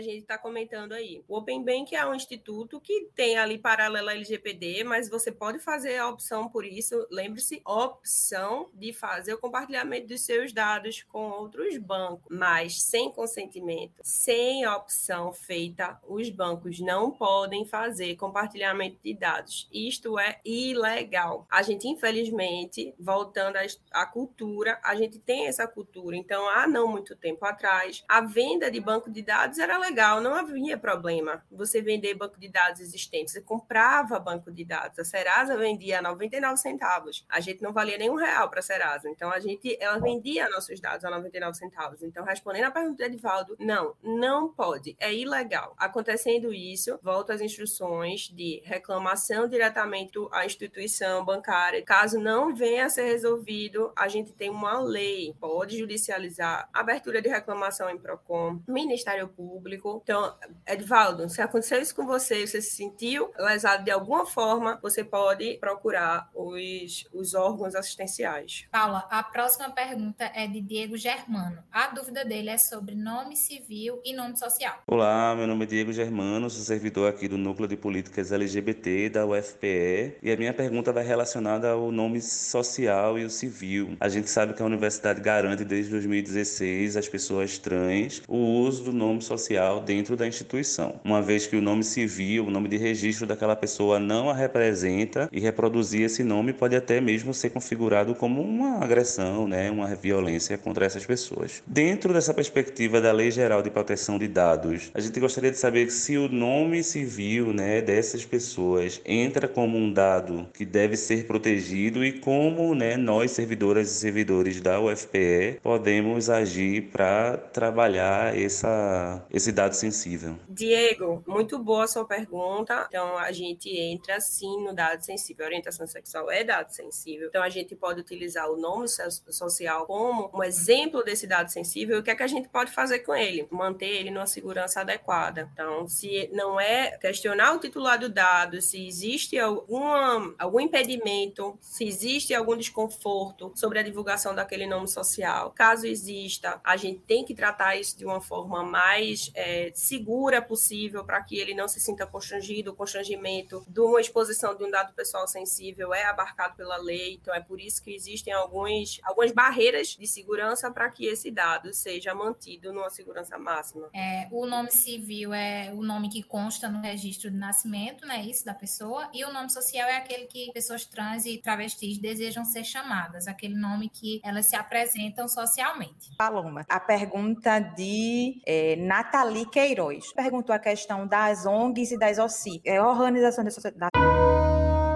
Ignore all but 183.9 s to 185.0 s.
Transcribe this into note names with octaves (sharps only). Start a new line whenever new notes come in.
D#2 C#4 D#4 B4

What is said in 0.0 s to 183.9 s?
gente está comentando aí. O Open Banking é um instituto que tem ali paralela LGPD, mas você pode fazer a opção por isso. Lembre-se, opção de fazer o compartilhamento dos seus dados com outros bancos, mas sem consentimento, sem opção feita, os bancos não podem fazer compartilhamento de dados. Isto é ilegal. A gente, infelizmente, voltando à cultura, a gente tem essa cultura. Então, há não muito tempo atrás, a venda de banco de dados era legal, não havia problema. Você vender banco de dados existentes, você comprava banco de dados. A Serasa vendia vendia a 99 centavos. A gente não valia nenhum real para a Serasa. Então, a gente, ela vendia nossos dados a 99 centavos. Então, respondendo a pergunta do Edivaldo, não, não pode. É ilegal. Acontecendo isso, volta às instruções de reclamação diretamente à instituição bancária. Caso não venha a ser resolvido, a gente tem uma lei, pode judicializar, abertura de reclamação em PROCON, Ministério Público. Então, Edivaldo, se aconteceu isso com você, você se sentiu lesado de alguma forma, você pode procurar procurar os, os órgãos assistenciais. Paula, a próxima pergunta é de Diego Germano. A dúvida dele é sobre nome civil e nome social. Olá, meu nome é Diego Germano, sou servidor aqui do Núcleo de Políticas LGBT da UFPE e a minha pergunta vai relacionada ao nome social e o civil. A gente sabe que a universidade garante desde 2016 às pessoas trans o uso do nome social dentro da instituição, uma vez que o nome civil, o nome de registro daquela pessoa não a representa e reproduz reproduzir esse nome pode até mesmo ser configurado como uma agressão, né, uma violência contra essas pessoas. Dentro dessa perspectiva da Lei Geral de Proteção de Dados, a gente gostaria de saber se o nome civil, né, dessas pessoas entra como um dado que deve ser protegido e como, né, nós servidoras e servidores da UFPE podemos agir para trabalhar essa esse dado sensível. Diego, muito boa sua pergunta. Então a gente entra sim no dado sensível orientação sexual é dado sensível. Então, a gente pode utilizar o nome social como um exemplo desse dado sensível. O que é que a gente pode fazer com ele? Manter ele numa segurança adequada. Então, se não é questionar o titular do dado, se existe alguma, algum impedimento, se existe algum desconforto sobre a divulgação daquele nome social. Caso exista, a gente tem que tratar isso de uma forma mais é, segura possível para que ele não se sinta constrangido, constrangimento de uma exposição de um dado pessoal sem sensível é abarcado pela lei, então é por isso que existem alguns, algumas barreiras de segurança para que esse dado seja mantido numa segurança máxima. É, o nome civil é o nome que consta no registro de nascimento, né, isso da pessoa, e o nome social é aquele que pessoas trans e travestis desejam ser chamadas, aquele nome que elas se apresentam socialmente. Paloma, a pergunta de é, Nathalie Queiroz perguntou a questão das ONGs e das OCI, é, organizações da